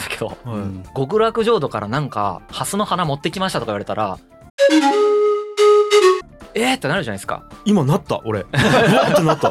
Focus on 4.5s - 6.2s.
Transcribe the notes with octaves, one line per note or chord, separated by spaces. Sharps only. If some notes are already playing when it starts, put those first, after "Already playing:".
C#5
D#4
C#4
G#4
G#4
G#4
F#4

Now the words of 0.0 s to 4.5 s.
だけどはいう。ん極楽浄土からなんか蓮の花持ってきましたとか言われたら